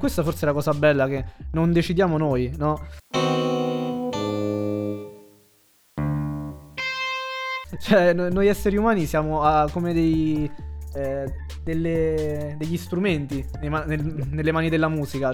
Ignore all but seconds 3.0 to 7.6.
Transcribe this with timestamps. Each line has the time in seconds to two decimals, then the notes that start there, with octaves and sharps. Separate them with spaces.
3.14 D#3 B3 C4 F#4
4.13 G#2 D4
5.98 D2
6.79 C5